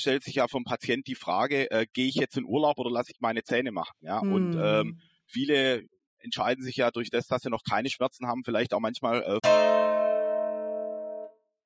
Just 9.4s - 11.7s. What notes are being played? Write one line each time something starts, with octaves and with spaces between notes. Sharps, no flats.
A3 D#4 C5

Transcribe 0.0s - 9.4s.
stellt sich ja vom Patient die Frage, äh, gehe ich jetzt in Urlaub oder lasse ich meine Zähne machen? Ja, mm. und ähm, viele entscheiden sich ja durch das, dass sie noch keine Schmerzen haben, vielleicht auch manchmal äh,